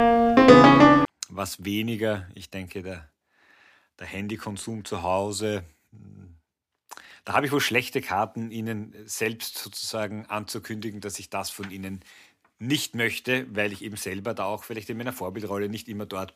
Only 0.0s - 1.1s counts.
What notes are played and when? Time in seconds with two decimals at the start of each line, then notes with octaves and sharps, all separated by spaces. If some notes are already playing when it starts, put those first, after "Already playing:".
Already playing: A#3
0.37 C4
0.48 C#3 E3 B3
0.64 C#4
0.80 D4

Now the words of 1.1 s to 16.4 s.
was weniger, ich denke, der, der Handykonsum zu Hause, da habe ich wohl schlechte Karten, Ihnen selbst sozusagen anzukündigen, dass ich das von Ihnen nicht möchte, weil ich eben selber da auch vielleicht in meiner Vorbildrolle nicht immer dort